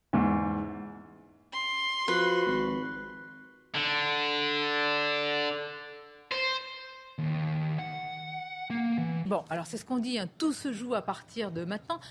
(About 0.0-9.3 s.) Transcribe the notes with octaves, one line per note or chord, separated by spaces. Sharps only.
E2 G#2
C6
F3 F#4 B4
G#1
D3
C5
D#2
F#5
A#3
E3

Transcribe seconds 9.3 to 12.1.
Bon, alors c'est ce qu'on dit, hein. tout se joue à partir de maintenant.